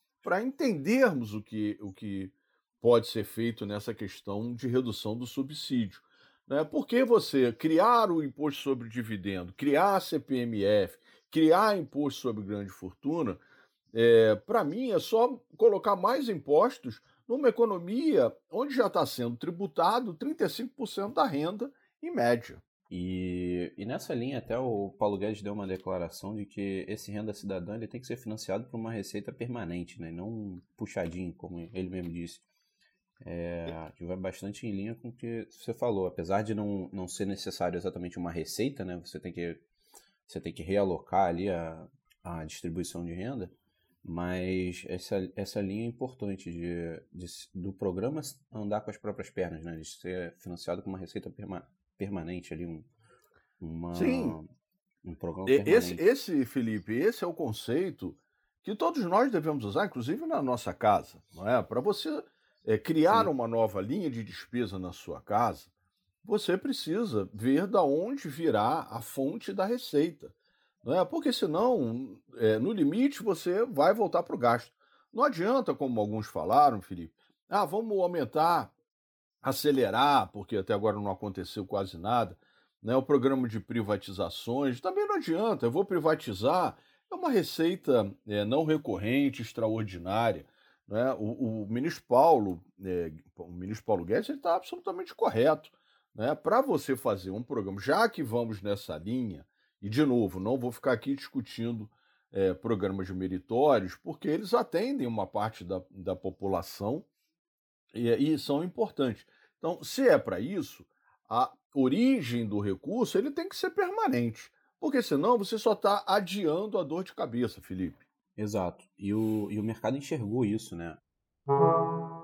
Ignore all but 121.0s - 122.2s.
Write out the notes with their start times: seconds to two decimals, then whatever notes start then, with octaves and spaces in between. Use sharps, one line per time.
121.49 C#3
121.59 E3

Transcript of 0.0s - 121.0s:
para entendermos o que, o que pode ser feito nessa questão de redução do subsídio. Né? Porque você criar o imposto sobre dividendo, criar a CPMF, criar imposto sobre grande fortuna, é, para mim é só colocar mais impostos numa economia onde já está sendo tributado 35% da renda em média. E, e, nessa linha até o Paulo Guedes deu uma declaração de que esse renda cidadã ele tem que ser financiado por uma receita permanente, né? não puxadinho, como ele mesmo disse. É, que vai bastante em linha com o que você falou. Apesar de não, não ser necessário exatamente uma receita, né? você, tem que, você tem que realocar ali a, a distribuição de renda, mas essa, essa linha é importante de, de, do programa andar com as próprias pernas, né? de ser financiado com uma receita permanente permanente ali, um, uma, Sim. um programa permanente. Esse, esse, Felipe, esse é o conceito que todos nós devemos usar, inclusive na nossa casa, não é? Para você é, criar Sim. uma nova linha de despesa na sua casa, você precisa ver da onde virá a fonte da receita, não é? Porque senão, é, no limite, você vai voltar para o gasto. Não adianta, como alguns falaram, Felipe, ah, vamos aumentar acelerar, porque até agora não aconteceu quase nada, né? o programa de privatizações, também não adianta, eu vou privatizar, é uma receita é, não recorrente, extraordinária. Né? O, o ministro Paulo, é, o ministro Paulo Guedes, está absolutamente correto. Né? Para você fazer um programa, já que vamos nessa linha, e de novo, não vou ficar aqui discutindo é, programas meritórios, porque eles atendem uma parte da, da população e, e são importantes. Então, se é para isso, a origem do recurso ele tem que ser permanente, porque senão você só está adiando a dor de cabeça, Felipe. Exato. E o, e o mercado enxergou isso, né?